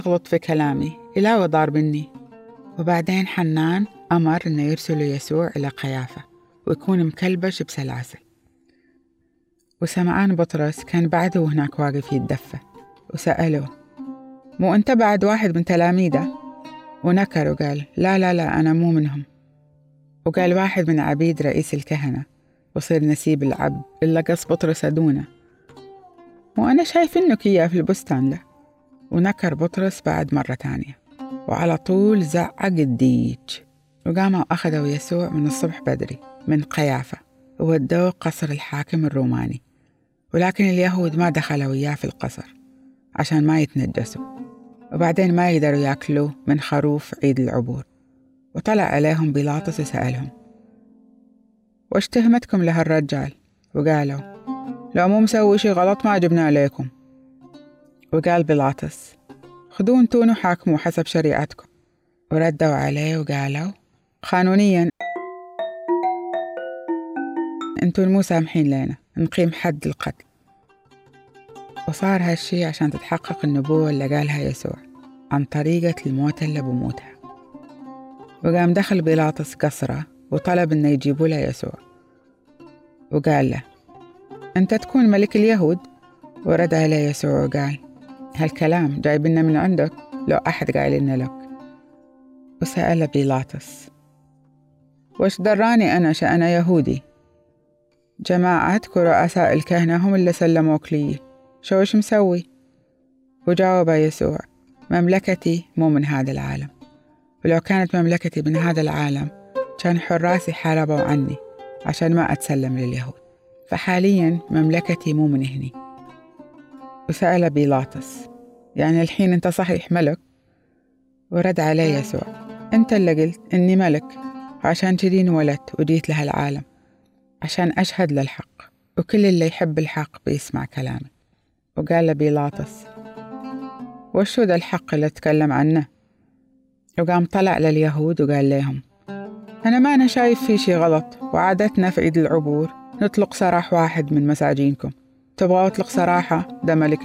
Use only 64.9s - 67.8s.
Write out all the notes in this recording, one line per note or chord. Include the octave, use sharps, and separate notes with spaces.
F5
F#4
E5
F4
F#5
E5
C5
E4
C#4
E4
E6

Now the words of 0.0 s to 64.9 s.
غلطت في كلامي إلا وضار مني. وبعدين حنان أمر إنه يرسلوا يسوع إلى قيافة ويكون مكلبش بسلاسل وسمعان بطرس كان بعده هناك واقف يتدفى وسأله مو أنت بعد واحد من تلاميذه؟ ونكر وقال لا لا لا أنا مو منهم. وقال واحد من عبيد رئيس الكهنة. وصير نسيب العبد إلا قص بطرس أدونه. وأنا شايف إنك إياه في البستان له. ونكر بطرس بعد مرة تانية وعلى طول زعق الديج وقاموا أخذوا يسوع من الصبح بدري من قيافة. وودوه قصر الحاكم الروماني. ولكن اليهود ما دخلوا إياه في القصر عشان ما يتنجسوا. وبعدين ما يقدروا ياكلوا من خروف عيد العبور. وطلع عليهم بيلاطس وسألهم وش تهمتكم لهالرجال؟ وقالوا لو مو مسوي شي غلط ما جبنا عليكم. وقال بيلاطس خذوا انتون وحاكموا حسب شريعتكم. وردوا عليه وقالوا قانونيا